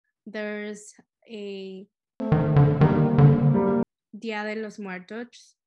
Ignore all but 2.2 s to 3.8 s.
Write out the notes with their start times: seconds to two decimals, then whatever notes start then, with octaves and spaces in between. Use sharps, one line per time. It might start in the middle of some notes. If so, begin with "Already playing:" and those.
Already playing: A3 C4
2.32 D#3
2.56 D3
2.80 D#3 G3 A#3
3.18 D3
3.54 G3 A#3